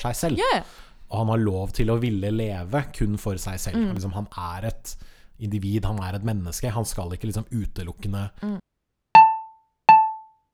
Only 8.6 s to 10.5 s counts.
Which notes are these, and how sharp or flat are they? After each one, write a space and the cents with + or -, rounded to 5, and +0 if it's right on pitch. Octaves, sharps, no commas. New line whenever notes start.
A5 +10
A5 -5